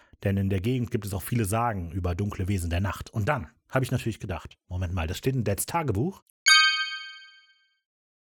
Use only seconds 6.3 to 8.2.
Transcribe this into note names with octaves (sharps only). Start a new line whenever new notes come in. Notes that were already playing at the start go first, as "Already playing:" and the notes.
D#6 G6 C#7